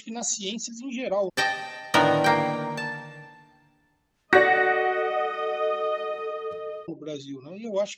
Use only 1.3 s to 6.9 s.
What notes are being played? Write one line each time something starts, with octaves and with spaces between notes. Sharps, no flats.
D#5 G5 A5
A2 D3 D#3 B3 A#4 D#5
A#3 G5
A5
F#4 A4 D5 D#5 F#5 A#6